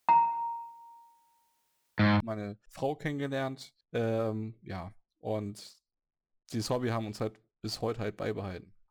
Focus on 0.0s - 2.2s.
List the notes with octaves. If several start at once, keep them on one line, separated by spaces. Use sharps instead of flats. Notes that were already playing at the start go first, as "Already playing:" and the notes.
A#5
G#2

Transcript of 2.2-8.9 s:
meine Frau kennengelernt. Ähm, ja, und dieses Hobby haben uns halt bis heute halt beibehalten.